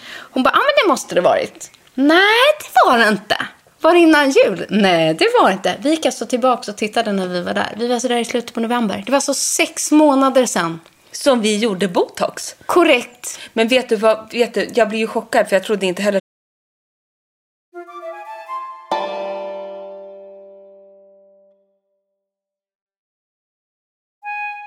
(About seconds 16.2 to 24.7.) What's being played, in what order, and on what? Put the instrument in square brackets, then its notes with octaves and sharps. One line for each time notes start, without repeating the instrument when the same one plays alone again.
[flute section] F4
D6
E5
G#5
A5
C6
[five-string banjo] G3 F4 A#4 A5 B5
[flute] G#5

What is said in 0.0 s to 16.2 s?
Hon bara, ja men det måste det varit. Nej, det var det inte. Var det innan jul? Nej, det var det inte. Vi gick alltså tillbaka och tittade när vi var där. Vi var så där i slutet på november. Det var alltså sex månader sedan. Som vi gjorde botox. Korrekt. Men vet du vad, vet du, jag blir ju chockad för jag trodde inte heller